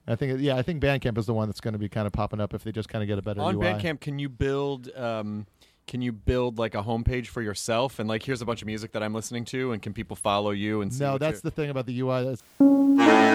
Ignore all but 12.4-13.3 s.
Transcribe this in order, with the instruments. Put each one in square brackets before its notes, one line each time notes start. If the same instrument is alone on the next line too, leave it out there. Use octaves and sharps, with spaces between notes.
[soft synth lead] C#4
[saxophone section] A#2
[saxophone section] A2 [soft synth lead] D#4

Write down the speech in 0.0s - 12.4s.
I think yeah, I think Bandcamp is the one that's going to be kind of popping up if they just kind of get a better on UI. Bandcamp, can you build? Um, can you build like a homepage for yourself and like here's a bunch of music that I'm listening to and can people follow you and see No, that's the thing about the UI.